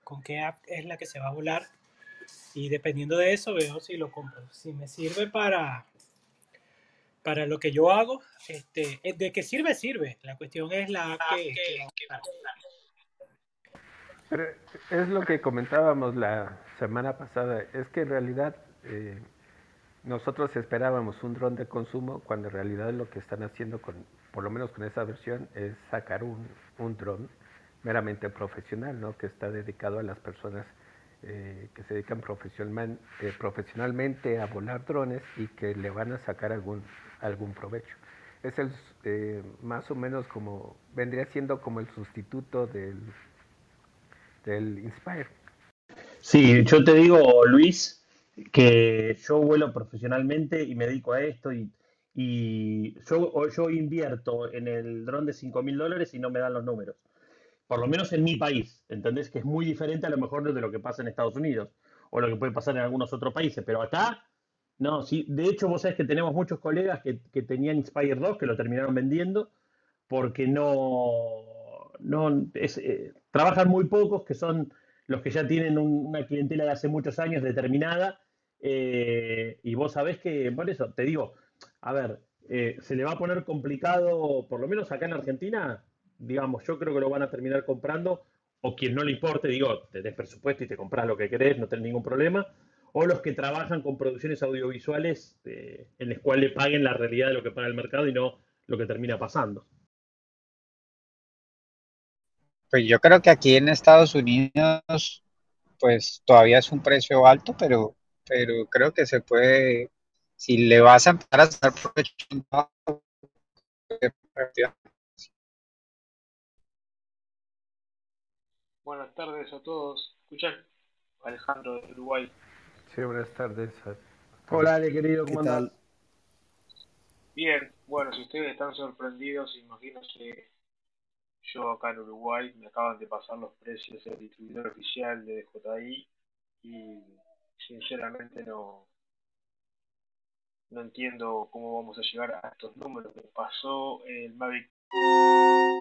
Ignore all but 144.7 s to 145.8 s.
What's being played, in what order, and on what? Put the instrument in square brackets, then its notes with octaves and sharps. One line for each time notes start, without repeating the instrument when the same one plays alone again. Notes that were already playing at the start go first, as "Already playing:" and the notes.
[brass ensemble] C4 F#4 A#5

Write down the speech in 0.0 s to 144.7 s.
con qué app es la que se va a volar y dependiendo de eso veo si lo compro. Si me sirve para, para lo que yo hago, este, eh, de que sirve, sirve. La cuestión es la app que, que va a volar. Pero es lo que comentábamos la semana pasada, es que en realidad eh, nosotros esperábamos un dron de consumo cuando en realidad lo que están haciendo con, por lo menos con esa versión, es sacar un, un dron meramente profesional, ¿no? Que está dedicado a las personas eh, que se dedican eh, profesionalmente a volar drones y que le van a sacar algún, algún provecho. Es el, eh, más o menos como, vendría siendo como el sustituto del, del Inspire. Sí, yo te digo, Luis, que yo vuelo profesionalmente y me dedico a esto y, y yo, yo invierto en el dron de 5 mil dólares y no me dan los números. Por lo menos en mi país, ¿entendés? Que es muy diferente a lo mejor de lo que pasa en Estados Unidos o lo que puede pasar en algunos otros países, pero acá, no, sí, de hecho vos sabés que tenemos muchos colegas que, que tenían Inspire 2 que lo terminaron vendiendo porque no, no es, eh, trabajan muy pocos, que son los que ya tienen un- una clientela de hace muchos años determinada, eh, y vos sabés que, por eso, te digo, a ver, eh, se le va a poner complicado, por lo menos acá en Argentina, digamos, yo creo que lo van a terminar comprando, o quien no le importe, digo, tenés presupuesto y te compras lo que querés, no tenés ningún problema, o los que trabajan con producciones audiovisuales eh, en las cuales le paguen la realidad de lo que paga el mercado y no lo que termina pasando. Pues yo creo que aquí en Estados Unidos, pues todavía es un precio alto, pero, pero creo que se puede, si le vas a empezar a sacar provecho, Buenas tardes a todos. ¿Escuchan? Alejandro de Uruguay. Sí, buenas tardes. Hola, Ale, querido, ¿Qué ¿cómo andás? tal? Bien, bueno, si ustedes están sorprendidos, imagínense yo acá en Uruguay, me acaban de pasar los precios del distribuidor oficial de DJI y sinceramente no, no entiendo cómo vamos a llegar a estos números. Me pasó el Mavic